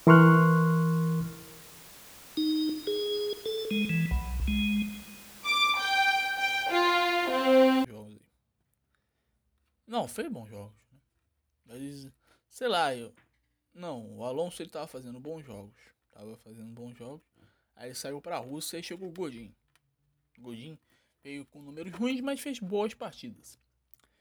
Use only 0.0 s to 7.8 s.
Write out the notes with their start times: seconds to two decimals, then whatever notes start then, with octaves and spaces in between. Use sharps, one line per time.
0.07 E3 A#4 C6 C#6 F6 F#6
2.37 D#4
2.87 G#4
3.46 A4
3.71 G#3
3.89 E3
4.11 B1
4.48 G#3
5.46 D6
5.78 G5
6.38 G5
6.70 F4
7.30 C4